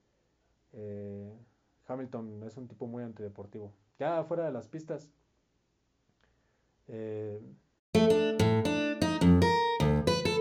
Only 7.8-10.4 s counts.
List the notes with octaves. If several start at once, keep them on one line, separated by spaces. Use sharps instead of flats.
A3
D4
A2
D4
D#4
F2
A#4
D2
B4
A4